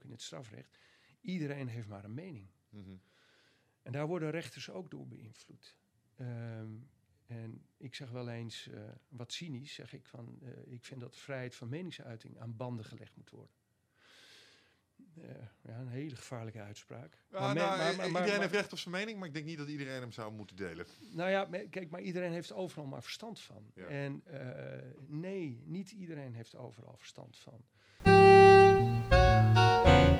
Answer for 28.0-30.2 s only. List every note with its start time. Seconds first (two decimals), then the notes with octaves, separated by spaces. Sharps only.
28.06 G#2 F3 G4
28.79 A#2
29.11 A#1 D#2 F#4 C#5
29.28 A2
29.54 F#4 A#4
29.84 D#1 E2 C#3 F3 F#3 B3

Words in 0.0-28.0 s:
in het strafrecht. Iedereen heeft maar een mening. Mhm. En daar worden rechters ook door beïnvloed. Ehm, en ik zeg wel eens, eh, wat cynisch, zeg ik van, eh, ik vind dat vrijheid van meningsuiting aan banden gelegd moet worden. Eh, ja, een hele gevaarlijke uitspraak. Ja, Maar nou, maar- iedereen heeft recht op zijn mening, maar ik denk niet dat iedereen hem zou moeten delen. Nou ja, kijk, maar iedereen heeft overal maar verstand van. Ja. En eh, nee, niet iedereen heeft overal verstand van.